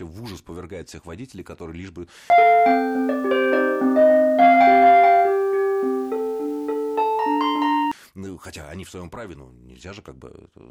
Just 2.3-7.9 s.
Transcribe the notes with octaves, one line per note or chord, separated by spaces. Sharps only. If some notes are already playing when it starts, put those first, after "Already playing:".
Already playing: F5
A4
C4 G5
C4
D5
G4
C5
D#4 D5
C4
D#5
C4
C4 F5
F5
G5
G4
F5
G4
G5
G4
G4
C4
A4
D4
A4
A4 A5
A#5
D4
C6
D4
A#5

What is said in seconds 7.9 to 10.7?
ну, хотя они в своем праве, ну, нельзя же как бы,